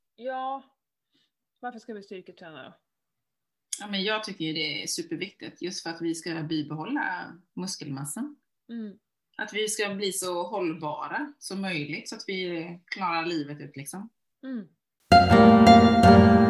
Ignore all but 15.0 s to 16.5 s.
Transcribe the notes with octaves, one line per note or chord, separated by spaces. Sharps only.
F5
A2 G3 A#3
F5
A2 G3 A#3 F5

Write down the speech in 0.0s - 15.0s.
Ja. Varför ska vi styrketräna då? Ja, men jag tycker ju det är superviktigt just för att vi ska bibehålla muskelmassan. Mm. Att vi ska bli så hållbara som möjligt så att vi klarar livet ut liksom. Mm.